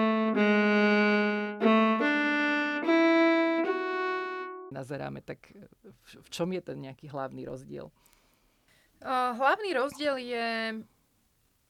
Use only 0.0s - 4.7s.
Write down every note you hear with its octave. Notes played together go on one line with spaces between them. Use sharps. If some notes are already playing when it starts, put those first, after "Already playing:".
Already playing: A3
G#3
A3
D4
E4
F#4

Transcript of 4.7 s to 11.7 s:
nazeráme, tak v, v čom je ten nejaký hlavný rozdiel? Hlavný rozdiel je